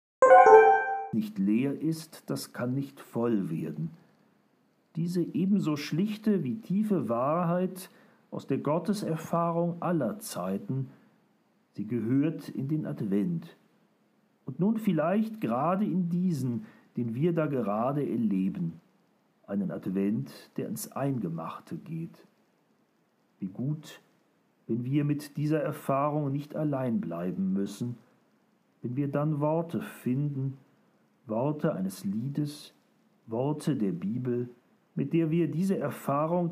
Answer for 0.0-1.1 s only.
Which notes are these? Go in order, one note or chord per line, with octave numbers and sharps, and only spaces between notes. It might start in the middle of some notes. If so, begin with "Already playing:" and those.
C5
F#5
G5
A4
G5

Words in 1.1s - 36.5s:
nicht leer ist, das kann nicht voll werden. Diese ebenso schlichte wie tiefe Wahrheit aus der Gotteserfahrung aller Zeiten, sie gehört in den Advent. Und nun vielleicht gerade in diesen, den wir da gerade erleben, einen Advent, der ins Eingemachte geht. Wie gut, wenn wir mit dieser Erfahrung nicht allein bleiben müssen, wenn wir dann Worte finden, Worte eines Liedes, Worte der Bibel, mit der wir diese Erfahrung